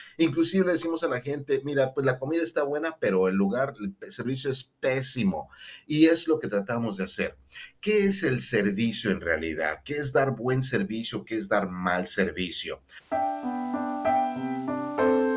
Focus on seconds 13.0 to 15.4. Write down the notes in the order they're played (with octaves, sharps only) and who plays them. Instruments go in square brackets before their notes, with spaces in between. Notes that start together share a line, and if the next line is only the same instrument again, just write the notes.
[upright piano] D4 E5 G5
B3
D4
B3 E5 G5
C3
D4
C4 A4 C5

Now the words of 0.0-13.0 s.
Inclusive le decimos a la gente, mira, pues la comida está buena, pero el lugar, el servicio es pésimo. Y es lo que tratamos de hacer. ¿Qué es el servicio en realidad? ¿Qué es dar buen servicio? ¿Qué es dar mal servicio?